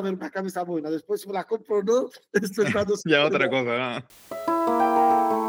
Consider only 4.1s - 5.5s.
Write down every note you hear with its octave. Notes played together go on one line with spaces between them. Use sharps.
E5
E4
A#3
G5
A#4
A4
A3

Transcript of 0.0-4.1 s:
ver una camisa buena. Después, si me la compro no, esto es ya otra cosa,